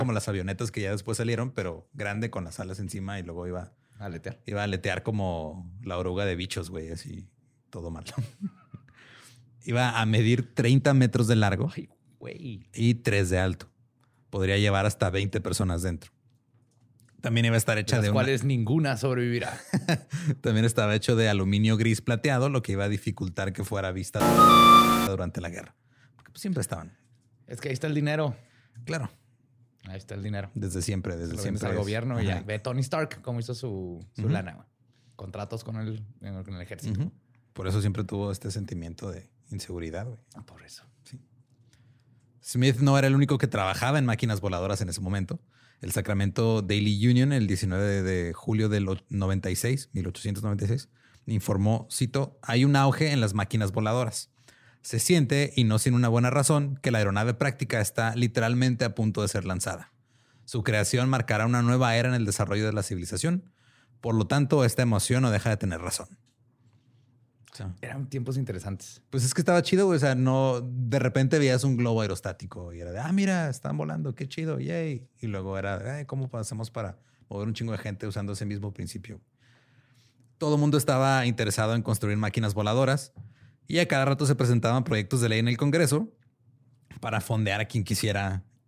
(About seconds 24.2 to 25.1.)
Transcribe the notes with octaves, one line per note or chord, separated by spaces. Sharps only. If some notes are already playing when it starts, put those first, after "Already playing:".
Already playing: F#2 D3 F3 A#3 D4
D#6
D6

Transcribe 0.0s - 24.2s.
como las avionetas que ya después salieron, pero grande con las alas encima y luego iba, Aletear. iba a aletear como la oruga de bichos, güey, así todo mal. iba a medir 30 metros de largo Ay, güey. y 3 de alto. Podría llevar hasta 20 personas dentro. También iba a estar De hecha las de una- cuales ninguna sobrevivirá. también estaba hecho de aluminio gris plateado, lo que iba a dificultar que fuera vista